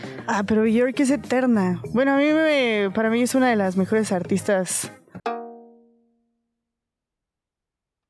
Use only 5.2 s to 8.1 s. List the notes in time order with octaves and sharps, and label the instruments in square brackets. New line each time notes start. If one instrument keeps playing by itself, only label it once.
[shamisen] A#3 D#4 F#4